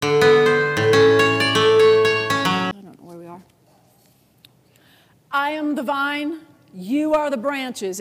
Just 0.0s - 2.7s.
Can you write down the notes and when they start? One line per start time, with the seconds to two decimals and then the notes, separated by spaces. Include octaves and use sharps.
0.02 D3
0.21 B3
0.46 C5
0.77 A2
0.93 C#4
1.19 C#5
1.40 D5
1.55 A3
1.79 C#5
2.05 C#5
2.30 C#4
2.45 F#3